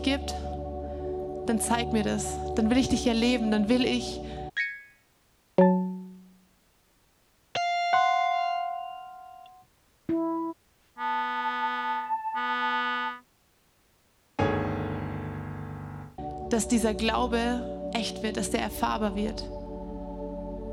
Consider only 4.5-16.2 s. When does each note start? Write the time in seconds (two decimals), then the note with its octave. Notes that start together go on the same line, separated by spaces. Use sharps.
4.57 G#6 A#6 B6 C#7 D#7
5.58 F#3 A5
7.56 F5
7.93 F#5 C6
10.09 E4
10.99 B3 A5
12.36 B3
14.39 G1 D2 D#3 G#4 C#5 G#5